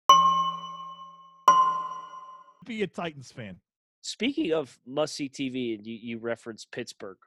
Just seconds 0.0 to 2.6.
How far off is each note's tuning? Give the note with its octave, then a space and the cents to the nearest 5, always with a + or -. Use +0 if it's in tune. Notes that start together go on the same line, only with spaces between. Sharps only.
C6 +35
C6 -10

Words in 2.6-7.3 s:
be a Titans fan. Speaking of must see TV, and you, you referenced Pittsburgh.